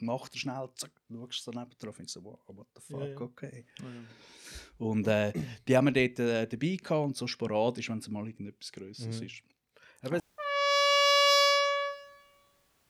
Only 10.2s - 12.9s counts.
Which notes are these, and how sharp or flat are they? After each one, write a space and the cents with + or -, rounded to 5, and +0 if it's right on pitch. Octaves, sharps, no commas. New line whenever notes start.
C#5 +40